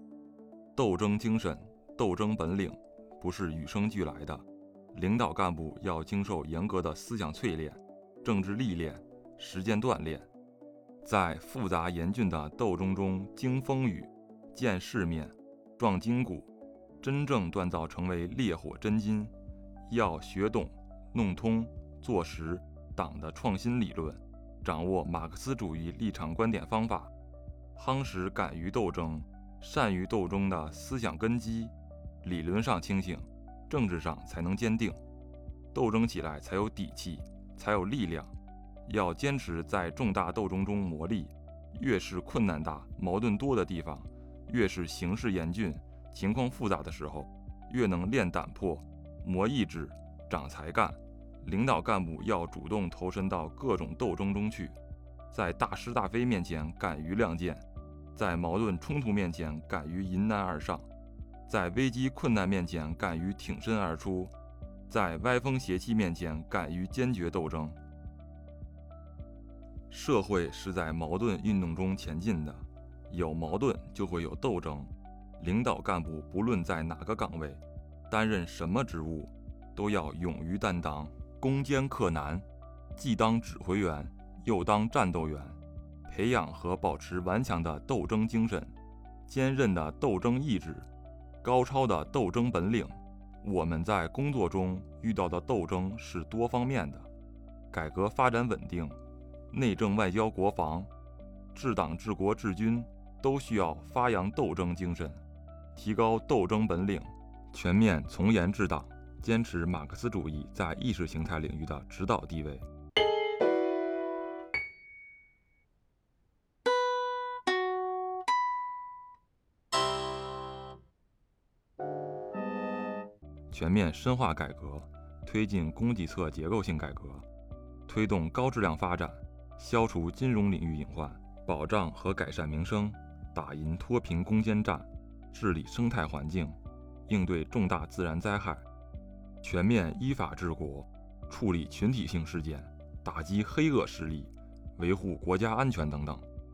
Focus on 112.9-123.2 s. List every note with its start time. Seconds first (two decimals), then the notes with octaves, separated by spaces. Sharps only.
112.97 G#4 A4 D#5 C7 F#7 G7
113.40 E4 F#4 B4 D5 E5
114.54 C#7
116.66 B4
117.47 F#4
118.28 B5
119.73 C2 C4 E4 E5 A#5 C6
121.79 G#2 D3 F#4 F5 F#5
122.35 G3 G#3 B3 D#5 A5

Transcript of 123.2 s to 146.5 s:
全面深化改革，推进供给侧结构性改革，推动高质量发展，消除金融领域隐患，保障和改善民生，打赢脱贫攻坚战。治理生态环境，应对重大自然灾害，全面依法治国，处理群体性事件，打击黑恶势力，维护国家安全等等，